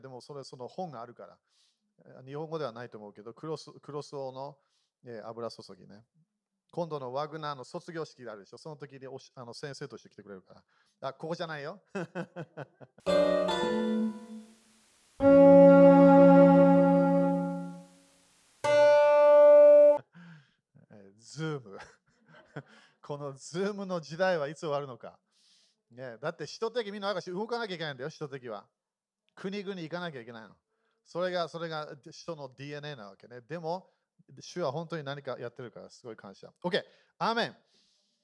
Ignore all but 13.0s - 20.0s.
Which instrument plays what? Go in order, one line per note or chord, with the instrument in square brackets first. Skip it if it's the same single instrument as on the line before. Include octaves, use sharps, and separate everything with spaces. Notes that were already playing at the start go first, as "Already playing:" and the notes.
[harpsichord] F#2 D4 C5 [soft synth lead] D#5
[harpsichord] F4 B4 [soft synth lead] A5
[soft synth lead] A3
[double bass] F3 C#4
[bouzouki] D4